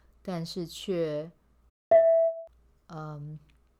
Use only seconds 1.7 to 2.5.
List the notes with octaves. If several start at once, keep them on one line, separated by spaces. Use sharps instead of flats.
E5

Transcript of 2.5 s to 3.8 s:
嗯